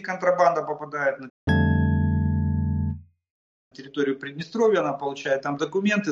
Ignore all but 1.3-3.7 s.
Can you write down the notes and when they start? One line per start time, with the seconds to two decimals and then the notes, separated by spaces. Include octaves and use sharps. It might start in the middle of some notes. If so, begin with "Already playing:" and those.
1.47 F2 D3 G3 A3 A5 G#6